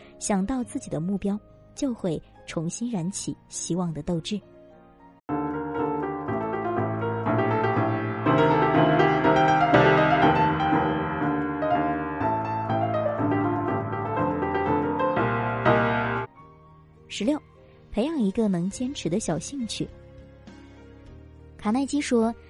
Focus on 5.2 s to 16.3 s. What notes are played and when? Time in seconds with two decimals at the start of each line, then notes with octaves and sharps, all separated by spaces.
5.29 D#2 D3 A4
5.54 A#4
5.75 A#4
5.78 D#2 D3 A4
6.03 G4
6.28 A1 G4
6.32 A2
6.41 A4
6.53 G4
6.64 F4
6.77 A1 A2 G4
7.01 A#4
7.26 A#1 A2
7.38 G4
7.51 A4
7.64 G4
7.76 A#1 A2
8.26 D2 C3 D#3 C5
8.38 A#4
8.50 A4
8.62 G4
8.74 D2 C3 D#3 F4
8.92 F4
8.99 G4
9.24 C2 C3 D#3 A#4
9.36 G5
9.48 G5
9.61 F5
9.73 C2 C3 D#3 D5
9.80 A4
9.85 G4
9.97 D#5
10.10 F5
10.22 F1 D#2 D#3 G5
10.35 A5
10.60 G5
10.72 F1 D#2 D#3
11.21 D#2 D3
11.62 D#5
11.70 D#2 D3 F5
12.20 A1 A2 A5
12.45 A5
12.69 A1 A2 G5
12.81 F5
12.94 D#5
13.06 D5
13.18 A1 G2 D3 A4
13.31 G4
13.44 F4
13.56 F4
13.67 A1 G2 D3 G4
13.92 G4
14.05 A4
14.17 F1 F2 D3 C5
14.30 A4
14.42 G4
14.54 G4
14.66 F1 F2 D3 A4
14.83 A#4
14.99 C5
15.16 C2 A#2
15.65 C2 A#2 D#5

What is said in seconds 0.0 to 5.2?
想到自己的目标，就会重新燃起希望的斗志。